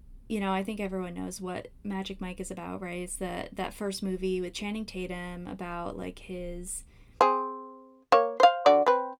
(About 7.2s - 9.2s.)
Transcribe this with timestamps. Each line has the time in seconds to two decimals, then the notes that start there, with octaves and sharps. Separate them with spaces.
7.21 C4 G#4
8.12 A#3 C#5
8.40 C5 F5
8.66 D3 F#4 D5
8.86 C4 B4